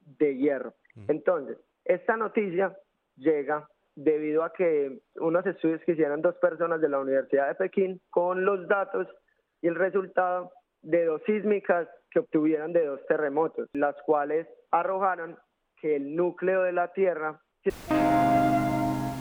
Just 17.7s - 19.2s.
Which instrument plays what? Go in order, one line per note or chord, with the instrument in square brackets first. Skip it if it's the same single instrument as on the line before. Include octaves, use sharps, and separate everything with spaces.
[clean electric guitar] C3 G#3 [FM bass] D#4 [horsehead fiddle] F5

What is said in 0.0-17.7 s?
de hierro. Entonces, esta noticia llega debido a que unos estudios que hicieron dos personas de la Universidad de Pekín con los datos y el resultado de dos sísmicas que obtuvieron de dos terremotos, las cuales arrojaron que el núcleo de la Tierra se